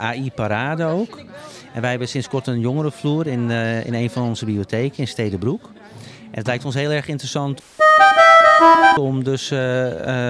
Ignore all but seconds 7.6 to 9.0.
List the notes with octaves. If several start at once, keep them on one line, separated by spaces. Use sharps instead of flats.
D#5
G5
E5
D#5
E4
G5